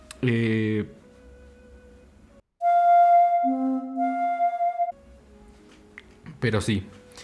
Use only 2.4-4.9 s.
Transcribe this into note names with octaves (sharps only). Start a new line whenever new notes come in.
F5
C4
F5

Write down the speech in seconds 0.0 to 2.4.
eh,